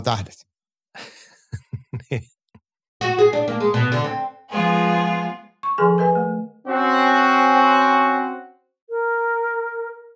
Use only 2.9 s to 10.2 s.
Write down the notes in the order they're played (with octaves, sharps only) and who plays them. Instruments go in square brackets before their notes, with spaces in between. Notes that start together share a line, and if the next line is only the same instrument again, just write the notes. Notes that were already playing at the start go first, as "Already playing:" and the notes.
[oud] F#4
G#4
D4
A#3
G#3
B2
D3
C4
[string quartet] F3 G#3 B3 F4 G#4
[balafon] C#6
D#3 F3 G#4 A4 G#5
A#4 B4 D#5 G#5
A3
[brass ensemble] C4 C#4 F#4
[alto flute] A#4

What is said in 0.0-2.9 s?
tähdet. niin.